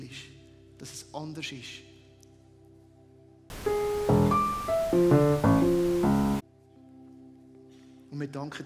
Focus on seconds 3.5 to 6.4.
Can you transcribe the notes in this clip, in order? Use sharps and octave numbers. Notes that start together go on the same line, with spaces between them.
G#4
E1
D6
E5
F3
D3
A1
F3
C#2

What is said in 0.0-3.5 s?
ist, dass es anders ist.